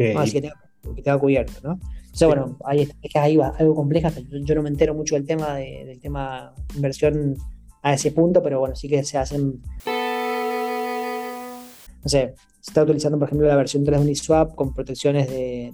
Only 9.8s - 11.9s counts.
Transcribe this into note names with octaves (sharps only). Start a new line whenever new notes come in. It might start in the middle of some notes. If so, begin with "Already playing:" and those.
B3 A4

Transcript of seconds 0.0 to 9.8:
Así que tenga, cubierto, ¿no? O sea, bueno, ahí, ahí va, algo compleja. Yo, no me entero mucho del tema de, del tema inversión a ese punto, pero bueno, sí que se hacen,